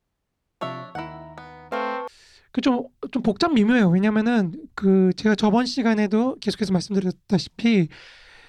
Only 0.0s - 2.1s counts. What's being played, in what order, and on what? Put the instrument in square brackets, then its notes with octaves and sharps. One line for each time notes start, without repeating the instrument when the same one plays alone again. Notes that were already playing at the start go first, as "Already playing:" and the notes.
[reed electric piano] C3 F3 C#6 [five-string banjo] D4 C#5 E5
[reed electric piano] D#2 D#3 A#5 [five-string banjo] E4 F#5
[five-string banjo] B3
[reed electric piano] A3 [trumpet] C4 [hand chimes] B4 A5 C#6 [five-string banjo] F5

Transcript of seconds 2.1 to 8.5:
그좀좀 복잡 미묘해요. 왜냐면은 그 제가 저번 시간에도 계속해서 말씀드렸다시피